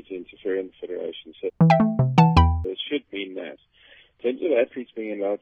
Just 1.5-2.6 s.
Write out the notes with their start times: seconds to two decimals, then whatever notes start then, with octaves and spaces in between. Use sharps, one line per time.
1.61 E3
1.70 E5 G5
1.80 A3
1.99 C3
2.18 E3 F#5 A5
2.37 E2 G5 B5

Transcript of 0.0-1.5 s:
to interfere in the federation. So